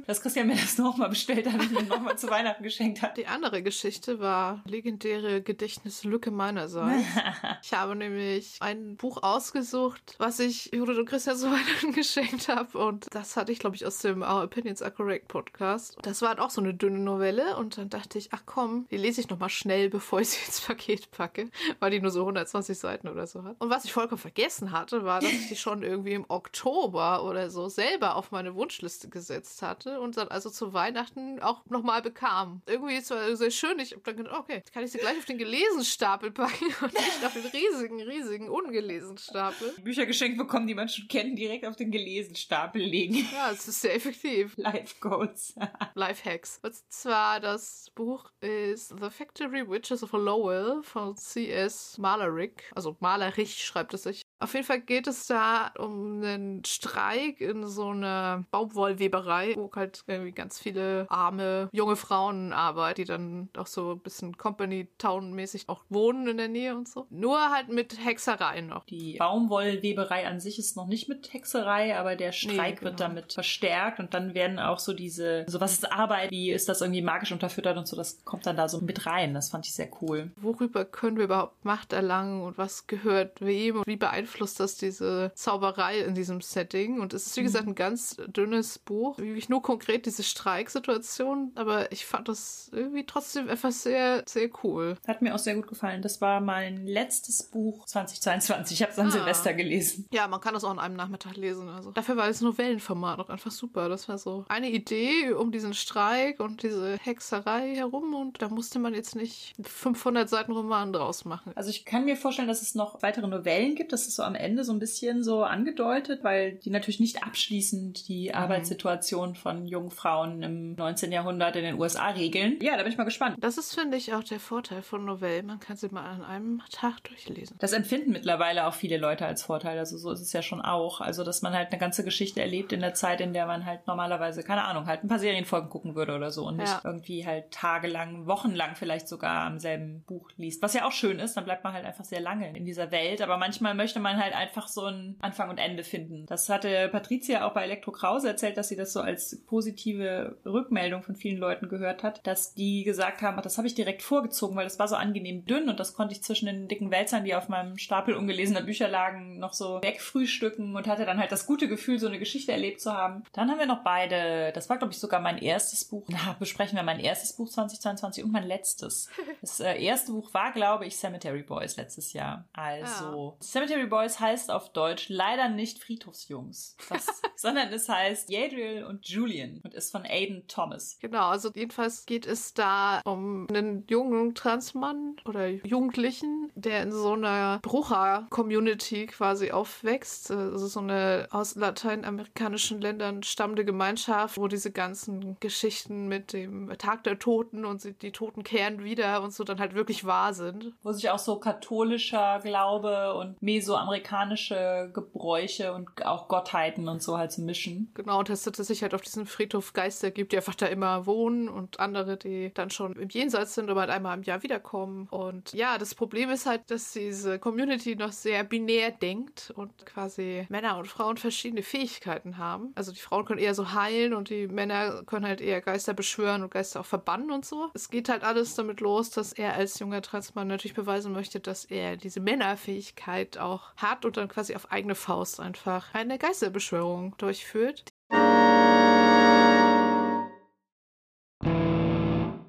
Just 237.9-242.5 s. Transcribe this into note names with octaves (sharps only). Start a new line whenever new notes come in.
G#2 G3 A#3 D4 C#5 A#5
D1 E3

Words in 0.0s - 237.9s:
Dass Christian mir das nochmal bestellt hat und mir nochmal zu Weihnachten geschenkt hat. Die andere Geschichte war legendäre Gedächtnislücke meinerseits. ich habe nämlich ein Buch ausgesucht, was ich Judith und Christian zu Weihnachten geschenkt habe. Und das hatte ich, glaube ich, aus dem Our Opinions Are Correct Podcast. Das war halt auch so eine dünne Novelle. Und dann dachte ich, ach komm, die lese ich nochmal schnell, bevor ich sie ins Paket packe, weil die nur so 120 Seiten oder so hat. Und was ich vollkommen vergessen hatte, war, dass ich die schon irgendwie im Oktober oder so selber auf meine Wunschliste gesetzt hatte und dann also zu Weihnachten auch nochmal bekam. Irgendwie ist es sehr schön. Ich habe dann gedacht, okay, jetzt kann ich sie gleich auf den Gelesenstapel packen und nicht auf den riesigen, riesigen Ungelesenstapel. Bücher geschenkt bekommen, die man schon kennt, direkt auf den Gelesenstapel legen. Ja, es ist sehr effektiv. Life Goals. Lifehacks. Und zwar das Buch ist The Factory Witches of Lowell von C.S. Malerick. Also Malerich schreibt es sich. Auf jeden Fall geht es da um einen Streik in so einer Baumwollweberei, wo halt irgendwie ganz viele arme junge Frauen arbeiten, die dann auch so ein bisschen Company Town mäßig auch wohnen in der Nähe und so. Nur halt mit Hexerei noch. Die Baumwollweberei an sich ist noch nicht mit Hexerei, aber der Streik nee, genau. wird damit verstärkt und dann werden auch so diese, so was ist Arbeit, wie ist das irgendwie magisch unterfüttert und so, das kommt dann da so mit rein. Das fand ich sehr cool. Worüber können wir überhaupt Macht erlangen und was gehört wem und wie beeinflusst das diese Zauberei in diesem Setting? Und es ist, wie mhm. gesagt, ein ganz dünnes Buch. Wirklich nur konkret diese Streiksituation, aber ich fand das irgendwie trotzdem etwas sehr, sehr cool. Hat mir auch sehr gut gefallen. Das war mein letztes Buch 2022. Ich habe es an ah. Silvester gelesen. Ja, man kann das auch an einem Nachmittag lesen. Also dafür war das Novellenformat auch einfach super. Das war so eine Idee um diesen Streik und diese Hexerei herum und da musste man jetzt nicht 500 Seiten Roman draus machen. Also ich kann mir vorstellen, dass es noch weitere Novellen gibt. Das ist so am Ende so ein bisschen so angedeutet, weil die natürlich nicht abschließend die mhm. Arbeitssituation von jungen Frauen im 19. Jahrhundert in den USA regeln. Ja, da bin ich mal gespannt. Das ist, finde ich, auch der Vorteil von Novellen. Man kann sie mal an einem Tag durchlesen. Das empfinden mittlerweile auch viele Leute als Vorteil. Also so ist es ja schon auch. Also, dass man halt eine ganze Geschichte erlebt in der Zeit, in der man halt normalerweise, keine Ahnung, halt ein paar Serienfolgen gucken würde oder so und ja. nicht irgendwie halt tagelang, wochenlang vielleicht sogar am selben Buch liest. Was ja auch schön ist, dann bleibt man halt einfach sehr lange in dieser Welt. Aber manchmal möchte man halt einfach so ein Anfang und Ende finden. Das hatte Patricia auch bei Elektro Krause erzählt, dass sie das so als positive Rückmeldung von vielen Leuten gehört hat, dass die gesagt haben, ach, das habe ich direkt vorgezogen, weil das war so angenehm dünn und das konnte ich zwischen den dicken Wälzern, die auf meinem Stapel ungelesener Bücher lagen, noch so wegfrühstücken und hatte dann halt das gute Gefühl, so eine Geschichte erlebt zu haben. Dann haben wir noch beide, das war glaube ich sogar mein erstes Buch. Na, besprechen wir mein erstes Buch 2022 und mein letztes. Das äh, erste Buch war, glaube ich, Cemetery Boys letztes Jahr. Also, ja. Cemetery Boys heißt auf Deutsch leider nicht Friedhofsjungs, das, sondern es heißt Yadriel und Julian und ist von Aiden Thomas. Genau, also jedenfalls geht es da um einen jungen Transmann oder Jugendlichen, der in so einer Brucher-Community quasi aufwächst. Also so eine aus lateinamerikanischen Ländern stammende Gemeinschaft, wo diese ganzen Geschichten mit dem Tag der Toten und die Toten kehren wieder und so dann halt wirklich wahr sind. Wo sich auch so katholischer Glaube und mesoamerikanische Gebräuche und auch Gottheiten und so halt so mischen. Genau, und dass es sich halt auf diesem Friedhof Geister gibt, die einfach da immer wohnen und andere, die dann schon im Jenseits sind, aber halt einmal im Jahr wiederkommen. Und ja, das Problem ist halt, dass diese Community noch sehr binär denkt und quasi Männer und Frauen verschiedene Fähigkeiten haben. Also die Frauen können eher so heilen und die Männer können halt eher Geister beschwören und Geister auch verbannen und so. Es geht halt alles damit los, dass er als junger Transmann natürlich beweisen möchte, dass er diese Männerfähigkeit auch hat und dann quasi auf eigene Faust einfach eine Geisterbeschwörung durchführt,